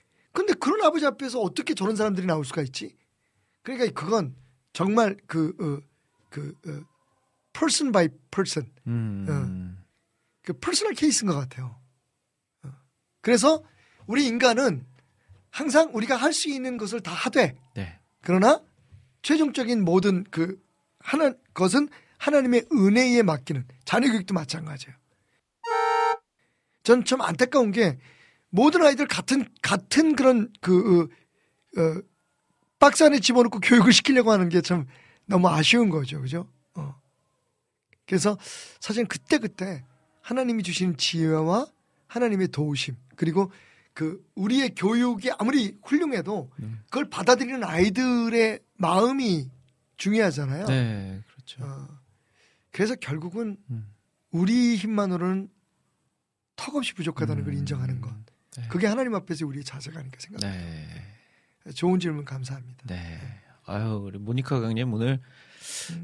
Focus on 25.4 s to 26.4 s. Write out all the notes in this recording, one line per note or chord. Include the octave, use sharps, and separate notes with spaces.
A4 A#4 G5 A#5